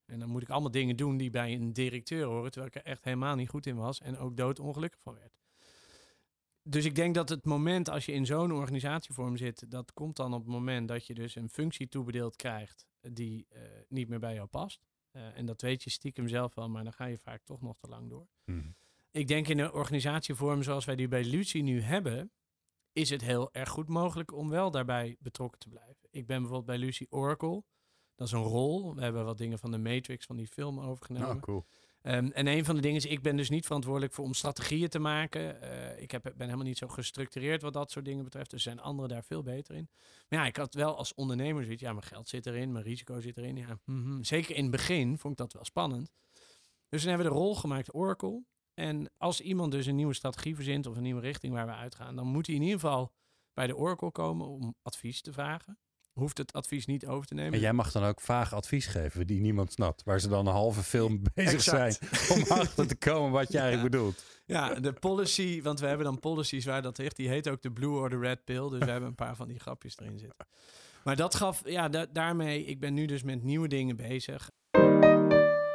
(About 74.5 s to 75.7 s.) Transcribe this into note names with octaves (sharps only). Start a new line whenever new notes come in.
D#3 G3 A#3 D#4 C5
D#5
D5